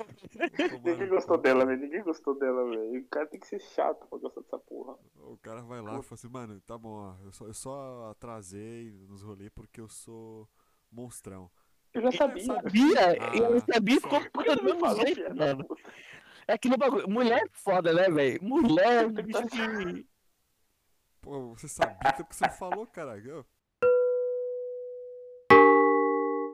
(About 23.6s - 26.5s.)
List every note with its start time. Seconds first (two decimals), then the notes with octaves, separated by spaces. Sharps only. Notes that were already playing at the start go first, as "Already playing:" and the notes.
23.82 B4
25.50 D4 G4 A#4 G#5 C#6 B6